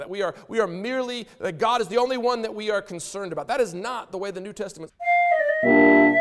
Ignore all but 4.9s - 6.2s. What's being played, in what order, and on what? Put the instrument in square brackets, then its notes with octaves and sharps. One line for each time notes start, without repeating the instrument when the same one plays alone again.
[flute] F5
D#5
D5
D#5
[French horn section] A#2 G3 A#3 D4 [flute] E5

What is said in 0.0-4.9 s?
that we are, we are merely, that God is the only one that we are concerned about. That is not the way the New Testament